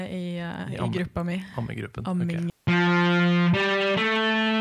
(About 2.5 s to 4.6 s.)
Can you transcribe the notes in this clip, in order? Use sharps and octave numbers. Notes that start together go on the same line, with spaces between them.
F3
G3
A3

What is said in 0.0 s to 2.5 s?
i, uh, I i gruppa mi. Ammegruppen. Amming